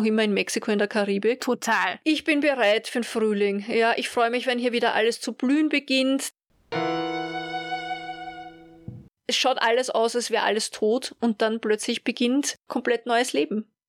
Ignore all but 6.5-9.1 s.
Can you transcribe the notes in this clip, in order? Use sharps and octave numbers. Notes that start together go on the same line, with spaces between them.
E3 F4 A#4 F#5